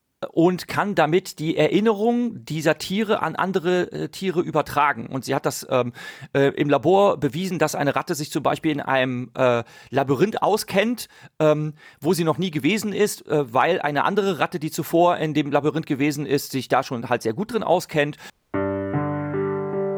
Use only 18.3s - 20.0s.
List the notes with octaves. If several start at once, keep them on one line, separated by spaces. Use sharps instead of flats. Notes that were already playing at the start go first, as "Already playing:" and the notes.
G2
D3
G3
G3